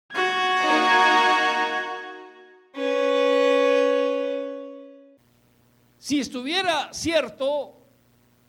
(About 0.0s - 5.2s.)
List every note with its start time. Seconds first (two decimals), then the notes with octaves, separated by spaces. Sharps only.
0.14 F#4 G#6
0.63 A#3 D#4 A#5
2.76 C#4 B4